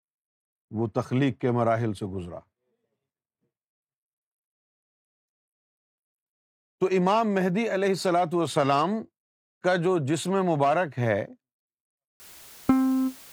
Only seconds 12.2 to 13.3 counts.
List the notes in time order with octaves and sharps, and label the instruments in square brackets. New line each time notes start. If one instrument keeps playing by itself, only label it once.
[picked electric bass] C4